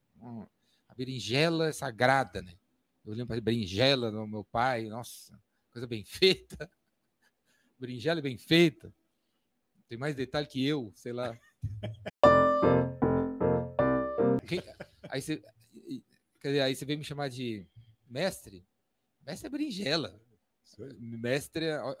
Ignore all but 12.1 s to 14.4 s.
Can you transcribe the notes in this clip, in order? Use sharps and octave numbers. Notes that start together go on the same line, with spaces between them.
F1 D5
F2 C3 A#3
F1
F2 C3 A#3
C2 D5
C3 G3 A#3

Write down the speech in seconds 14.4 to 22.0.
Aí você, dizer, aí você vem me chamar de mestre? Mestre é berinjela. Mestre é,